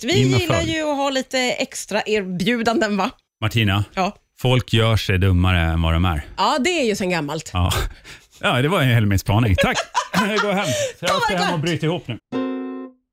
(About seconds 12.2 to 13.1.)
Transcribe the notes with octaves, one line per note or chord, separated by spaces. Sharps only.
C4 F#4 A4 A#4 C5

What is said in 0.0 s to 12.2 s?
Vi in och gillar följ. ju att ha lite extra erbjudanden va? Martina, Ja. folk gör sig dummare än vad de är. Ja, det är ju sen gammalt. Ja, ja det var en hel min spaning. Tack! Jag går hem. Så jag ska hem och bryta ihop nu.